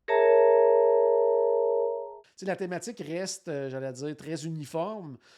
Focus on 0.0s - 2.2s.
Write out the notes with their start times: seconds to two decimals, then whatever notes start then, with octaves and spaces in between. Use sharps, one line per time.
0.08 G#4 A#4 C#5 E5 A5 A#5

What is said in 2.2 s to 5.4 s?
la thématique reste, euh, j'allais dire, très uniforme.